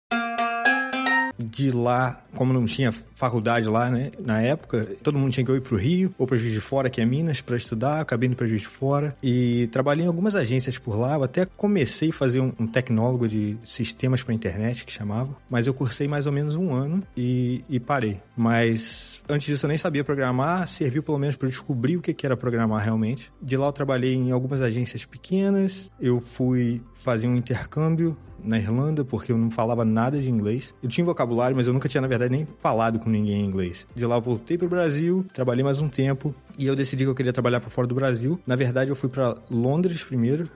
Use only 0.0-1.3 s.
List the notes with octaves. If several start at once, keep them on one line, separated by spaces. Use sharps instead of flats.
A#3
A#3
C4 G#5
C4
A#5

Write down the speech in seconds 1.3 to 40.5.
De lá, como não tinha faculdade lá, né, na época, todo mundo tinha que ir pro Rio ou pra Juiz de Fora, que é Minas, para estudar. Acabei indo pra Juiz de Fora e trabalhei em algumas agências por lá. Eu até comecei a fazer um, um tecnólogo de sistemas para internet, que chamava, mas eu cursei mais ou menos um ano e, e parei. Mas antes disso eu nem sabia programar, serviu pelo menos para descobrir o que era programar realmente. De lá eu trabalhei em algumas agências pequenas, eu fui fazer um intercâmbio na Irlanda, porque eu não falava nada de inglês. Eu tinha vocabulário, mas eu nunca tinha, na verdade, nem falado com ninguém em inglês. De lá eu voltei pro Brasil, trabalhei mais um tempo e eu decidi que eu queria trabalhar para fora do Brasil. Na verdade, eu fui para Londres primeiro.